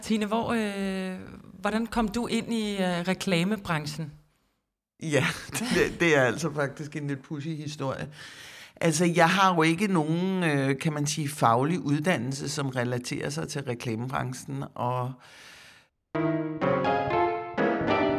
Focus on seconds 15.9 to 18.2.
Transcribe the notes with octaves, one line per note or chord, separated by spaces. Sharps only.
D#3 E4
C#3 F#3 C4
G#4 D#5 F5 G#5
F4 A4
E3 G#3 A#3 B3 C#4
B3 D4 D#4 G4 D5 E5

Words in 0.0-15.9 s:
Tine, hvor, øh, hvordan kom du ind i øh, reklamebranchen? Ja, det, det er altså faktisk en lidt pussy historie. Altså, jeg har jo ikke nogen, øh, kan man sige, faglig uddannelse, som relaterer sig til reklamebranchen, og øh,